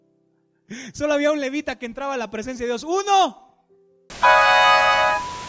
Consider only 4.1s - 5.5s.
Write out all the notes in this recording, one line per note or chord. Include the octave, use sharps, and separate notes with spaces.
C#5 D#5 E5 F#5 G#5 B5 D#6